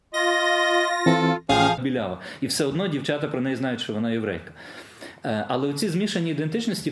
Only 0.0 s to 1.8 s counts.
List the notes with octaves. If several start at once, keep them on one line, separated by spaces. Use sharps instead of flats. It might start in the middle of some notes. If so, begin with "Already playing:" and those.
F4 D#5 A#6
E3 C4 A4
A1 F3 C#4 G#4 F5 G5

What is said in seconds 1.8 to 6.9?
білява. І все одно дівчата про неї знають, що вона єврейка. Е, Але оці змішані ідентичності,